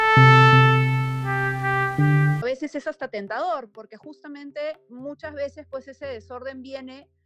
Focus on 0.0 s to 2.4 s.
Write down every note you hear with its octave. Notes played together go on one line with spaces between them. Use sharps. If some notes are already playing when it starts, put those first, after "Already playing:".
Already playing: A4
C3
C3
G4
G4
D3 G4